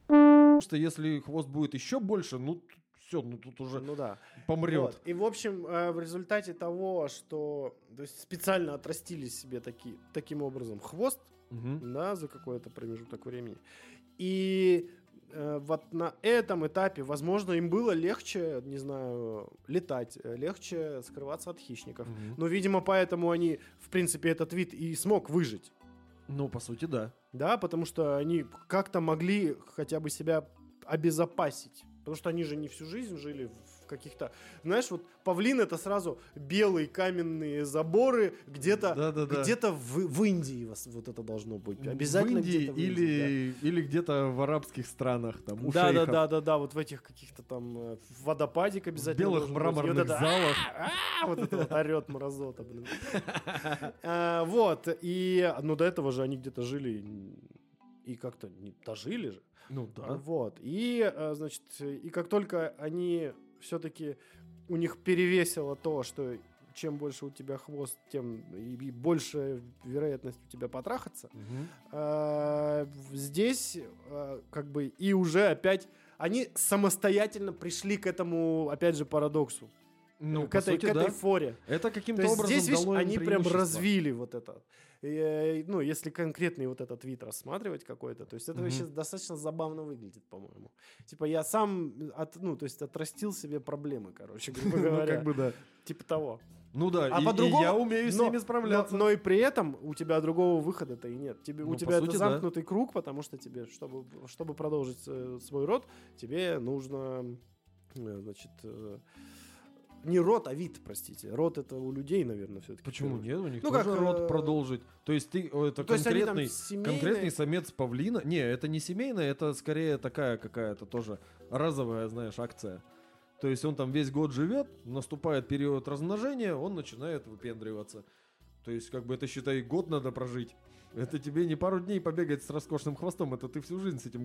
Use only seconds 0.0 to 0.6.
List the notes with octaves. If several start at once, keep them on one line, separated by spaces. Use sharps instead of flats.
D4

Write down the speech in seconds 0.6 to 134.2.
что если хвост будет еще больше, ну все, ну тут уже Ну да. помрет. Вот. И, в общем, э, в результате того, что то есть специально отрастили себе таки, таким образом хвост, Мгм. да, за какой-то промежуток времени. И э, вот на этом этапе, возможно, им было легче, не знаю, летать, э, легче скрываться от хищников. Мгм. Но, видимо, поэтому они, в принципе, этот вид и смог выжить. Ну, по сути, да. Да, потому что они как-то могли хотя бы себя обезопасить. Потому что они же не всю жизнь жили в каких-то... Знаешь, вот павлин это сразу белые каменные заборы где-то Да-да-да. где-то в, в Индии вот это должно быть. Обязательно в Индии где-то в Индии, или, или где-то в арабских странах, там, у да. Да, да, да, да, да, вот в этих каких-то там э, водопадик в обязательно. белых должен быть. Мраморных вот залах. Вот это вот орет мразота, блин. А, Вот, и, ну, до этого же они где-то жили и как-то не дожили же. Ну да. Вот. И, э, значит, и как только они все-таки у них перевесило то, что чем больше у тебя хвост, тем и, и больше вероятность у тебя потрахаться. А, здесь а, как бы и уже опять они самостоятельно пришли к этому, опять же, парадоксу. Ну, к, по этой, сути, к этой да. форе. Это То каким-то есть образом здесь, дало они прям развили вот это. И, э, ну, если конкретный вот этот вид рассматривать какой-то, то есть это Мгм. вообще достаточно забавно выглядит, по-моему. Типа я сам, от, ну, то есть отрастил себе проблемы, короче, грубо Ну, говоря. как бы да. Типа того. Ну да, А и, по-другому- и я умею с но- ними справляться. Но, но и при этом у тебя другого выхода-то и нет. Тебе, Ну, у тебя сути, это да. замкнутый круг, потому что тебе, чтобы, чтобы продолжить э, свой род, тебе нужно, э, значит, э, не род, а вид, простите. Род это у людей, наверное, все-таки. Почему нет? У них Ну, тоже как, род э, продолжить. То есть ты о, это То есть конкретный, семейные- конкретный самец павлина. Не, это не семейная, это скорее такая какая-то тоже разовая, знаешь, акция. То есть он там весь год живет, наступает период размножения, он начинает выпендриваться. То есть, как бы это, считай, год надо прожить. Это тебе не пару дней побегать с роскошным хвостом, это ты всю жизнь с этим